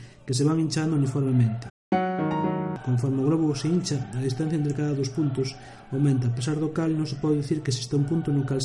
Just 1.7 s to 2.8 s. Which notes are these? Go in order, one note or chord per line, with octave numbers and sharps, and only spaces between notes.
F#3 F#5
D#3
A#5
F#3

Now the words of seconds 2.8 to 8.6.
Conforme o globo se hincha, a distancia entre cada dos puntos aumenta, a pesar do cal non se pode dicir que exista un punto no cal